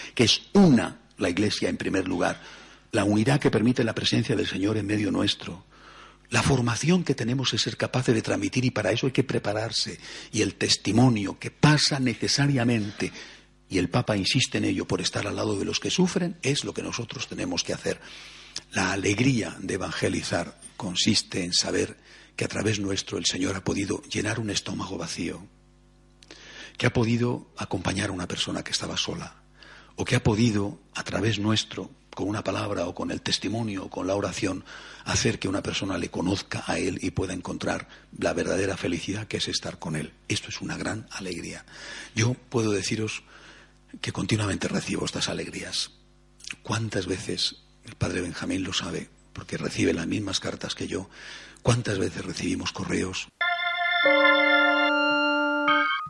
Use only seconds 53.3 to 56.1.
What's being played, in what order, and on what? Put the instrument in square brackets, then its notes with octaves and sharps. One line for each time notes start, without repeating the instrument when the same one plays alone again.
[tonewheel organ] F5 C6 A6
[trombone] D4 [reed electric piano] C#5 [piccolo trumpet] F6
[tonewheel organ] C#6 G6 [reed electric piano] D#6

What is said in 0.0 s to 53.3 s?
que es una, la Iglesia en primer lugar, la unidad que permite la presencia del Señor en medio nuestro. La formación que tenemos es ser capaces de transmitir y para eso hay que prepararse. Y el testimonio que pasa necesariamente, y el Papa insiste en ello por estar al lado de los que sufren, es lo que nosotros tenemos que hacer. La alegría de evangelizar consiste en saber que a través nuestro el Señor ha podido llenar un estómago vacío, que ha podido acompañar a una persona que estaba sola, o que ha podido, a través nuestro, con una palabra o con el testimonio o con la oración, hacer que una persona le conozca a Él y pueda encontrar la verdadera felicidad que es estar con Él. Esto es una gran alegría. Yo puedo deciros que continuamente recibo estas alegrías. ¿Cuántas veces, el padre Benjamín lo sabe, porque recibe las mismas cartas que yo, cuántas veces recibimos correos